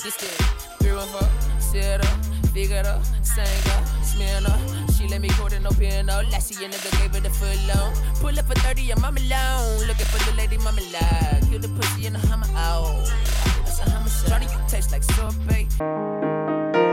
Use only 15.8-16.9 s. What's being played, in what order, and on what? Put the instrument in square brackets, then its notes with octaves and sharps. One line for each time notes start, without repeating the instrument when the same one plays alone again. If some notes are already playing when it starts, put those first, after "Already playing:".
Already playing: [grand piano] D#3 D#4
G#3
D#3
D#4
F3 A#4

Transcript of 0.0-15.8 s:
This the girl of her, set up, figure up, sang up, smear up. She let me go to no piano. Last year, nigga gave her the full loan. Pull up for 30 and mama alone. Looking for the lady, mama like. Kill the pussy in the hammer out. Oh. That's a hammer shot. Shawty, you taste like sorbet.